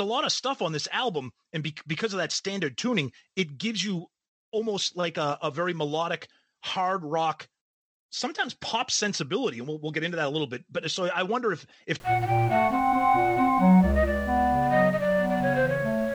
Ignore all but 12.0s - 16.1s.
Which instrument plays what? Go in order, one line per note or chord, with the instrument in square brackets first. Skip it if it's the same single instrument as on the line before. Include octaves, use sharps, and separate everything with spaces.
[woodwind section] A#2 [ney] F#5
[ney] F#5
[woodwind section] A#2 [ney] G5
[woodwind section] A3 [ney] F#5
[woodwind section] C4 [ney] F#5
[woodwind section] C4
A#2
C4
F#3
[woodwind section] C#2 [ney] D5
[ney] D#5
[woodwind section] C#2 [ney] D5
[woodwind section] B3
C#3
[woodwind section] F#3 [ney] D#5
[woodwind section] F#3 [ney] D#5
[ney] D5
[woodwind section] B3
[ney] D5
[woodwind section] C#3
[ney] C#5
[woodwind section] E3 [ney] C5
[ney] C#5
[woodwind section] A3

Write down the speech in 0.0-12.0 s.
lot of stuff on this album and be, because of that standard tuning it gives you almost like a, a very melodic hard rock sometimes pop sensibility and we'll, we'll get into that a little bit but so i wonder if if